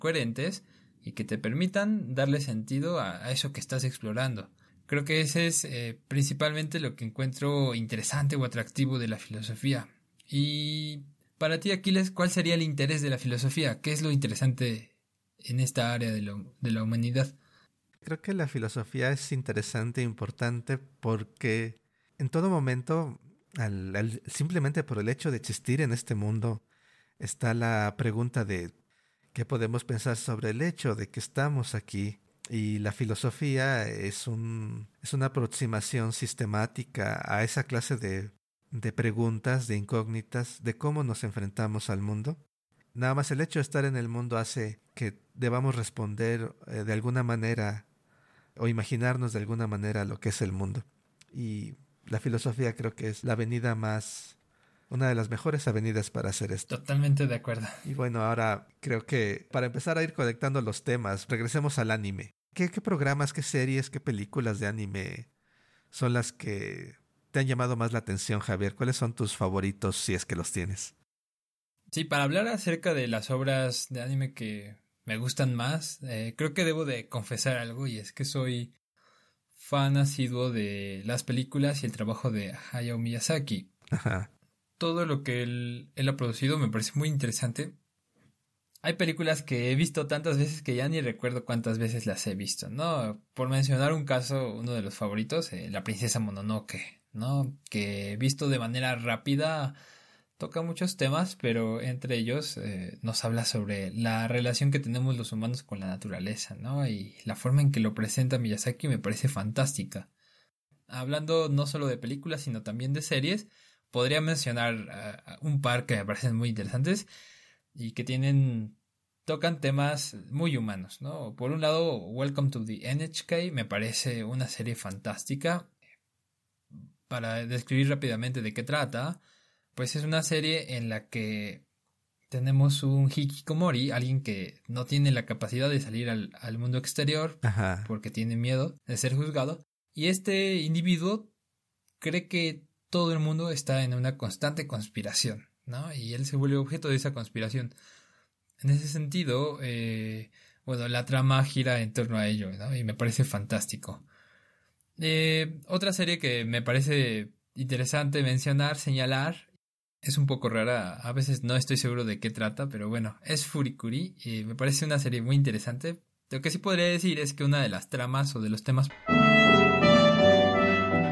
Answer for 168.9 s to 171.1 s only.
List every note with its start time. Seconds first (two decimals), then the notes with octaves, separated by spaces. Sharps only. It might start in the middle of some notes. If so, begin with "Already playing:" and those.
169.08 E2 D3 A3 E5
169.45 F#2 C#3 G3 B3
169.81 B1 A2 E3 D5
170.18 A1 G2 F#3 B3 F#4 D5
170.54 G2 F#3 B3 E5
170.91 E3 B3 D4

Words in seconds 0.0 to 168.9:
coherentes y que te permitan darle sentido a, eso que estás explorando. Creo que ese es eh, principalmente lo que encuentro interesante o atractivo de la filosofía. Y para ti, Aquiles, ¿cuál sería el interés de la filosofía? ¿Qué es lo interesante en esta área de, de la humanidad? Creo que la filosofía es interesante e importante porque en todo momento, simplemente por el hecho de existir en este mundo, está la pregunta de qué podemos pensar sobre el hecho de que estamos aquí. Y la filosofía es, un, es una aproximación sistemática a esa clase de, de preguntas, de incógnitas, de cómo nos enfrentamos al mundo. Nada más el hecho de estar en el mundo hace que debamos responder eh, de alguna manera o imaginarnos de alguna manera lo que es el mundo. Y la filosofía creo que es la avenida más una de las mejores avenidas para hacer esto. Totalmente de acuerdo. Y bueno, ahora creo que para empezar a ir conectando los temas, regresemos al anime. ¿Qué, programas, qué series, qué películas de anime son las que te han llamado más la atención, Javier? ¿Cuáles son tus favoritos si es que los tienes? Sí, para hablar acerca de las obras de anime que me gustan más, eh, creo que debo de confesar algo y es que soy fan asiduo de las películas y el trabajo de Hayao Miyazaki. Ajá todo lo que él, ha producido me parece muy interesante. Hay películas que he visto tantas veces que ya ni recuerdo cuántas veces las he visto, ¿no? Por mencionar un caso, uno de los favoritos, eh, La princesa Mononoke, ¿no? Que visto de manera rápida toca muchos temas, pero entre ellos eh, nos habla sobre la relación que tenemos los humanos con la naturaleza, ¿no? Y la forma en que lo presenta Miyazaki me parece fantástica. Hablando no solo de películas, sino también de series, podría mencionar uh, un par que me parecen muy interesantes y que tienen tocan temas muy humanos, ¿no? Por un lado, Welcome to the NHK me parece una serie fantástica. Para describir rápidamente de qué trata, pues es una serie en la que tenemos un hikikomori, alguien que no tiene la capacidad de salir al, al mundo exterior porque tiene miedo de ser juzgado. Y este individuo cree que todo el mundo está en una constante conspiración, ¿no? Y él se vuelve objeto de esa conspiración. En ese sentido, eh, bueno, la trama gira en torno a ello, ¿no? Y me parece fantástico. Eh, otra serie que me parece interesante mencionar, señalar, es un poco rara, a veces no estoy seguro de qué trata, pero bueno, es Furikuri y me parece una serie muy interesante. Lo que sí podría decir es que una de las tramas o de los temas